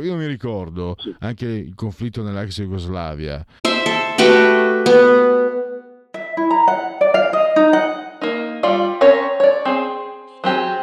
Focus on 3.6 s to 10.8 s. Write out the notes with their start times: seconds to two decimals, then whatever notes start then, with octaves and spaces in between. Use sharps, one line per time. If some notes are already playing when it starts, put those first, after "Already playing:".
3.65 C5 E5
3.86 A4
4.18 A3 F#4 G4 B4
4.86 B3
6.14 E5
6.37 E4
6.50 A#5
6.68 F#5
7.01 D5
7.14 F5
7.33 D#5
7.56 D#4
7.73 F#5
8.21 A#3 D#4
8.63 G3 F4 D5 F5
9.01 C4 C#4 A#4 C#5
9.40 C#5 D5
9.65 C4 G#4
10.44 F#3 C4 G4 G#4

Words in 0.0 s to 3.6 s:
Io mi ricordo anche il conflitto nell'ex Jugoslavia,